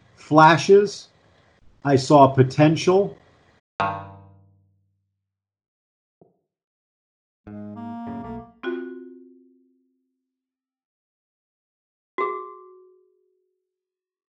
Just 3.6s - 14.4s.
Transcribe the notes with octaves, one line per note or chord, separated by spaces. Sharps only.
G2 D#3
G#2 G#3
A#3
F#2 A2 C#3
B1 A3 A#3
C4 F4 F#4
F#4 G#4